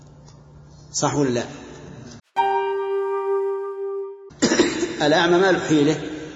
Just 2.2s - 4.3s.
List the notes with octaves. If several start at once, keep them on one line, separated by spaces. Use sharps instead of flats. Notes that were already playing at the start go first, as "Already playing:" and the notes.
G4 G5 A#5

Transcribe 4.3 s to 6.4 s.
الأعمى ما له حيلة